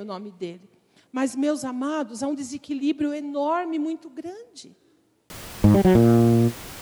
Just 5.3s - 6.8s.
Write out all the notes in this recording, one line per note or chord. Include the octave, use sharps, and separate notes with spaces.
G#2
G3
F#3
A#2